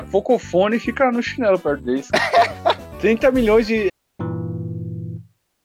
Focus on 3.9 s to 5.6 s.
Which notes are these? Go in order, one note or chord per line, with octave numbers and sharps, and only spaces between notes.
G2 A#2 E3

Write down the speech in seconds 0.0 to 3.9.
Pocofone fica no chinelo perto deles. 30 milhões de.